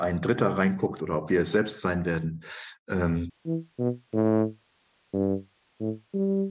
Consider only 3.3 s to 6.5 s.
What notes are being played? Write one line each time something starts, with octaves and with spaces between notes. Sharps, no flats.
E3
B2
A2
G2
A2
G3